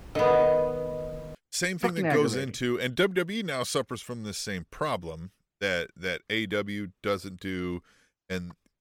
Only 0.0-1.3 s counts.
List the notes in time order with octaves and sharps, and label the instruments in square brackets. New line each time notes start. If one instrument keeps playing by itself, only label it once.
[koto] D#3 B3 [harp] D#5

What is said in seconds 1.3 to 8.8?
Same thing Fucking that goes into, and WWE now suffers from the same problem that that AW doesn't do, and